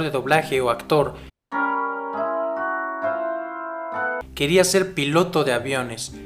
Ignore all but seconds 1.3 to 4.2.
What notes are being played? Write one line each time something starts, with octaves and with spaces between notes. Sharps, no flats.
G3 C#4 A#4
G#3 E4
F#4
E4 F4 C5
B3 A4 F#5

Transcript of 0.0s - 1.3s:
de doblaje o actor,